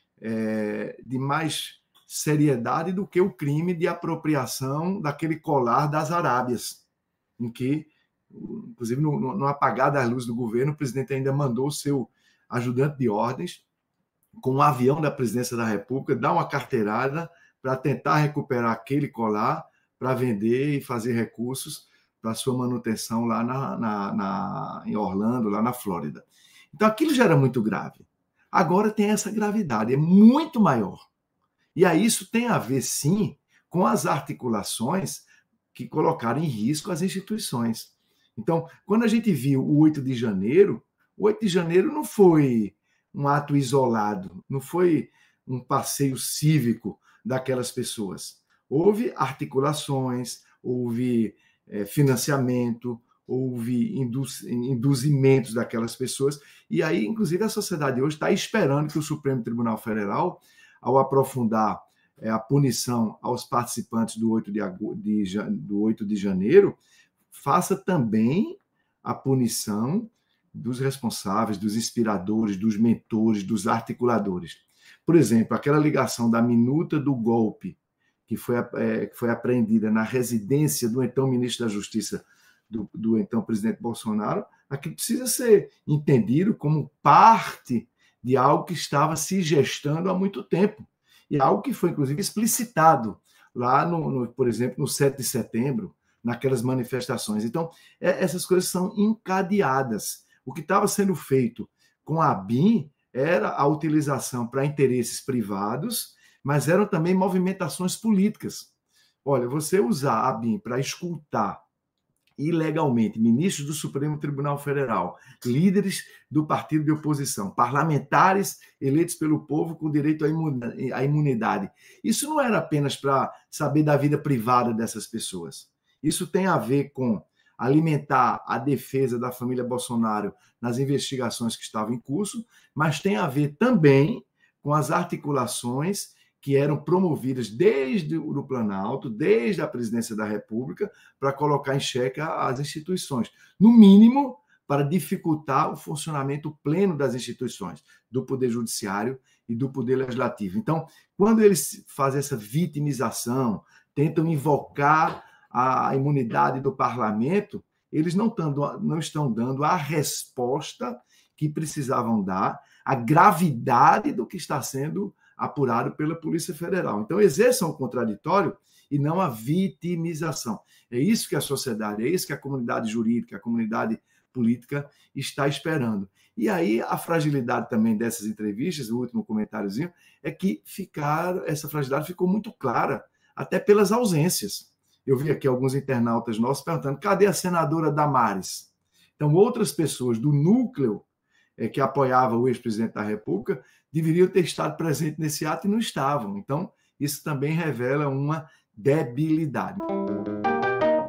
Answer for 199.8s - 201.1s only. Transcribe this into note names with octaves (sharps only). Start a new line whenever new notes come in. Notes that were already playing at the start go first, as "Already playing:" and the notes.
Already playing: E4
G3
G#2
G#2
A#3 G4 G5
B2 G4 G5
A#3 D#4 D#5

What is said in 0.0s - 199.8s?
é, de mais seriedade do que o crime de apropriação daquele colar das Arábias, em que, inclusive, no, no apagar das luzes do governo, o presidente ainda mandou seu ajudante de ordens, com um avião da presidência da República, dar uma carteirada para tentar recuperar aquele colar para vender e fazer recursos para sua manutenção lá na, na, na, em Orlando, lá na Flórida. Então aquilo já era muito grave. Agora tem essa gravidade, é muito maior. E aí isso tem a ver, sim, com as articulações que colocaram em risco as instituições. Então, quando a gente viu o 8 de janeiro, o 8 de janeiro não foi um ato isolado, não foi um passeio cívico daquelas pessoas. Houve articulações, houve é, financiamento, houve induz, induzimentos daquelas pessoas. E aí, inclusive, a sociedade hoje está esperando que o Supremo Tribunal Federal, ao aprofundar é, a punição aos participantes do 8 de, de, do 8 de janeiro, faça também a punição dos responsáveis, dos inspiradores, dos mentores, dos articuladores. Por exemplo, aquela ligação da minuta do golpe que foi, é, que foi apreendida na residência do então ministro da Justiça, do, do então presidente Bolsonaro, aquilo precisa ser entendido como parte de algo que estava se gestando há muito tempo. E algo que foi, inclusive, explicitado lá, no, no por exemplo, no 7 de setembro, naquelas manifestações. Então, é, essas coisas são encadeadas. O que estava sendo feito com a BIM era a utilização para interesses privados, mas eram também movimentações políticas. Olha, você usar a BIM para escutar ilegalmente ministros do Supremo Tribunal Federal, líderes do partido de oposição, parlamentares eleitos pelo povo com direito à imunidade. Isso não era apenas para saber da vida privada dessas pessoas. Isso tem a ver com alimentar a defesa da família Bolsonaro nas investigações que estavam em curso, mas tem a ver também com as articulações que eram promovidas desde o Planalto, desde a presidência da República, para colocar em xeque as instituições. No mínimo, para dificultar o funcionamento pleno das instituições, do Poder Judiciário e do Poder Legislativo. Então, quando eles fazem essa vitimização, tentam invocar a imunidade do parlamento, eles não, tando, não estão dando a resposta que precisavam dar, a gravidade do que está sendo apurado pela Polícia Federal. Então, exerçam o contraditório e não a vitimização. É isso que a sociedade, é isso que a comunidade jurídica, a comunidade política está esperando. E aí a fragilidade também dessas entrevistas, o último comentáriozinho, é que ficar, essa fragilidade ficou muito clara, até pelas ausências. eu vi aqui alguns internautas nossos perguntando: cadê a senadora Damares? Então, outras pessoas do núcleo que apoiava o ex-presidente da República deveriam ter estado presentes nesse ato e não estavam. Então, isso também revela uma debilidade.